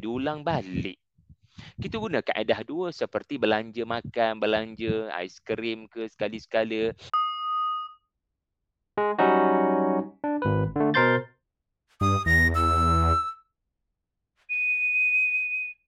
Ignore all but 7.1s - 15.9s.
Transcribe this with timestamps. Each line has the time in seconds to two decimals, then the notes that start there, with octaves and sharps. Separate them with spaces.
7.14 D#6
8.98 G#3
9.19 F#3 G3 C#4 D#4 F#4
10.24 D4
10.42 G#1 B4
10.76 D3 A3
10.94 B2 A#4 C5 C6 G6 A6
12.01 G2 D#6
12.26 E2 A#6
12.55 E6
14.50 D#7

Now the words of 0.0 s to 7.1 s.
Diulang balik. Kita guna kaedah dua seperti belanja makan, belanja aiskrim ke sekali-sekala.